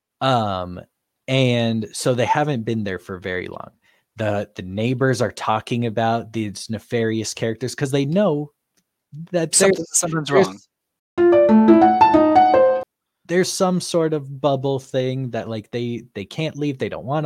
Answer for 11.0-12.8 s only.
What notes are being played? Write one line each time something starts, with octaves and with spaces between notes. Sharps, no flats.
F4
D5
A3
E4
F#5
A5
D#4
F#5
C5